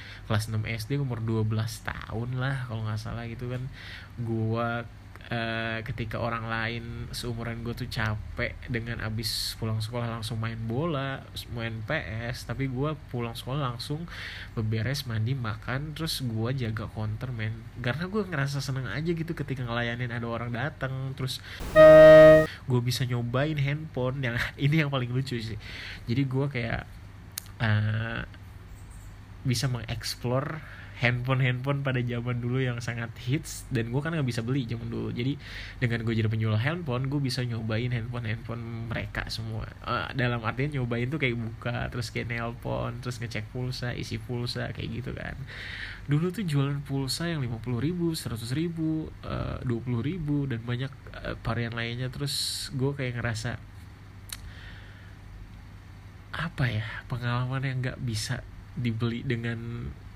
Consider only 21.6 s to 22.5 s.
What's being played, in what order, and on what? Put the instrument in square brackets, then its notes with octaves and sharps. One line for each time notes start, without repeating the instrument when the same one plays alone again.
[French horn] D#3 [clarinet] D#5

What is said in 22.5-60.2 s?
gue bisa nyobain handphone. Yang ini yang paling lucu sih. Jadi gue kayak uh, bisa mengeksplor handphone handphone pada zaman dulu yang sangat hits dan gue kan nggak bisa beli zaman dulu. Jadi dengan gue jadi penjual handphone gue bisa nyobain handphone handphone mereka semua. Uh, dalam artian nyobain tuh kayak buka terus kayak nelpon terus ngecek pulsa isi pulsa kayak gitu kan. Dulu tuh jualan pulsa yang lima puluh ribu seratus ribu eh, dua puluh ribu dan banyak uh, varian lainnya. Terus gue kayak ngerasa apa ya pengalaman yang nggak bisa dibeli dengan